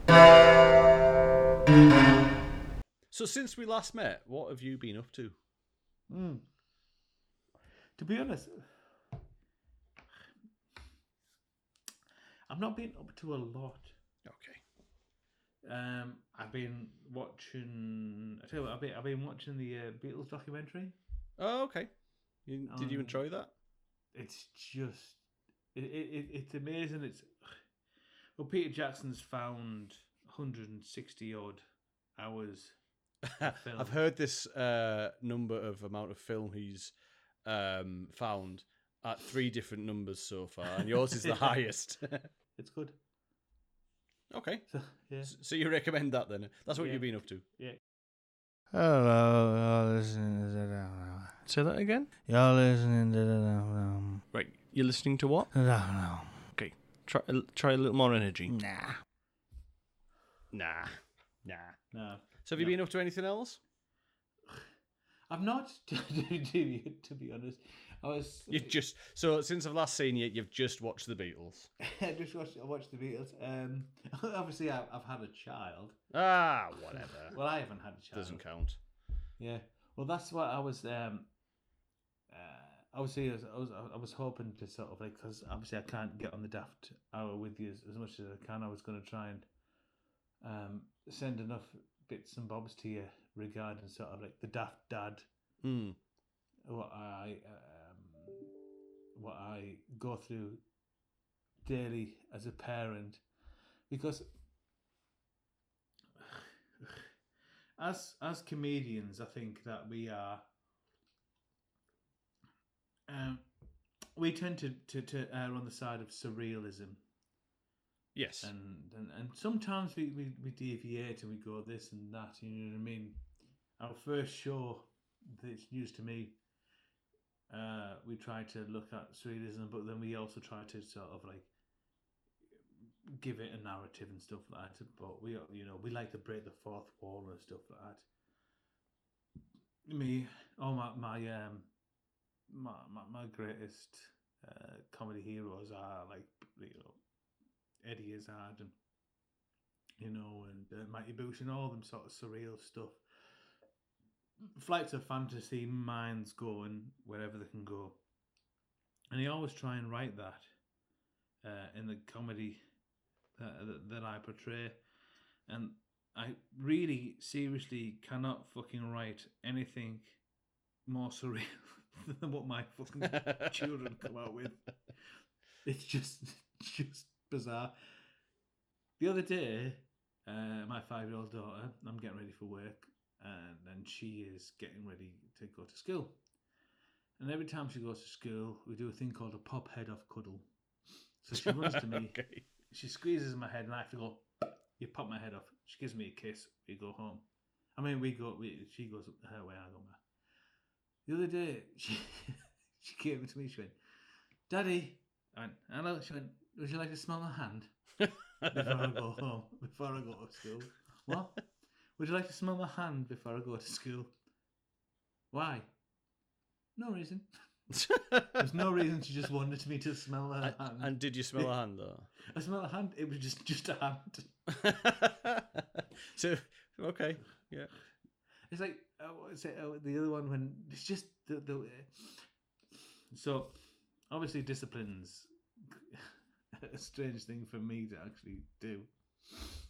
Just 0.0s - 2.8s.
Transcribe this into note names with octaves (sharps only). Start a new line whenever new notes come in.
C3 E3
D3
C3